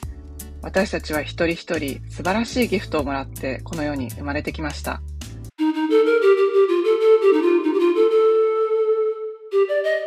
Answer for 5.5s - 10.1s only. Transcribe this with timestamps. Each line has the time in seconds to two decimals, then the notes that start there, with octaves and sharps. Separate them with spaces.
5.59 D#4
5.74 D#4
5.90 A4
6.06 A#4
6.22 G4
6.37 G4
6.53 G4
6.68 F4
6.84 A4
7.00 A4
7.21 G4
7.33 D#4
7.42 F4
7.64 D#4
7.74 G4
7.80 F4
7.96 A4
8.11 A4
9.52 G4
9.69 D5
9.84 D#5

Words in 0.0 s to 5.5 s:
私たちは一人一人素晴らしいギフトをもらってこの世に生まれてきました。